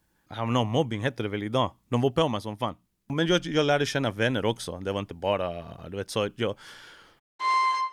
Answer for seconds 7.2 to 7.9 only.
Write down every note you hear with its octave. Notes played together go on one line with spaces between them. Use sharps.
C6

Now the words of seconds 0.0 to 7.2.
Eh, mobbing heter det väl idag. De var på mig som fan. Men jag, jag lärde känna vänner också. Det var inte bara, du vet så jag